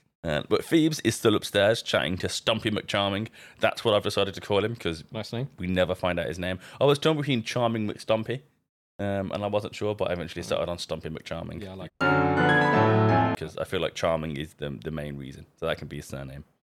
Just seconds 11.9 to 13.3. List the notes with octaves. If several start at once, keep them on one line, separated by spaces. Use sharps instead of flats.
F#2 D3 F#3 F6
D3 F3 B3 F#6
G#6
B5
A2 F#3 A3 A5
F2 F3 A3 G#5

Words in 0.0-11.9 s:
Uh, but Phoebes is still upstairs chatting to Stumpy McCharming. That's what I've decided to call him because Nice name. we never find out his name. I was torn between Charming McStumpy, um, and I wasn't sure, but I eventually settled on Stumpy McCharming Yeah, I like